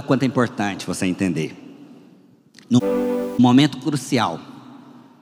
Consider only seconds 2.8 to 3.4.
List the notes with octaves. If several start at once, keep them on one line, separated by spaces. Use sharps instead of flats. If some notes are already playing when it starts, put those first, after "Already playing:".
Already playing: G3 B3 D4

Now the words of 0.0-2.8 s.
o quanto é importante você entender. No